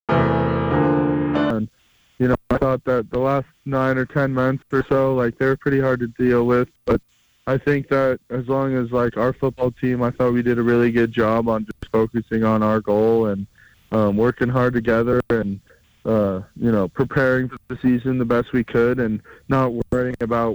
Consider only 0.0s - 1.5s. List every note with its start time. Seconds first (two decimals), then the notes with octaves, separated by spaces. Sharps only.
0.09 E1 E2 C3 E3 A3
0.71 D2 D3 F3 A#3
1.34 D3 A3 D4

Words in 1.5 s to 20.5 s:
And you know, I thought that the last nine or ten months or so, like they're pretty hard to deal with, but. I think that as long as like our football team, I thought we did a really good job on just focusing on our goal and um, working hard together and uh, you know preparing for the season the best we could and not worrying about